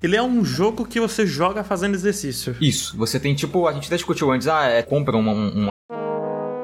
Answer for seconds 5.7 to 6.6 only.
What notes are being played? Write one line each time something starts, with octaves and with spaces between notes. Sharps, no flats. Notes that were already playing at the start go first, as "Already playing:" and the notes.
D#3 G#3 A#3
B3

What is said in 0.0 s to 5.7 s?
Ele é um jogo que você joga fazendo exercício. Isso, você tem tipo, a gente até discutiu antes, ah, é, compra um, um- um